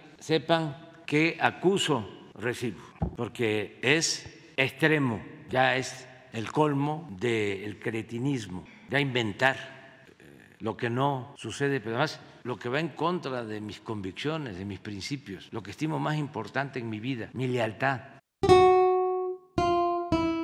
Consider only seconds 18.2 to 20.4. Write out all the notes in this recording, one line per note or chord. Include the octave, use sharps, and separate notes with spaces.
G4
F#4
F4
E4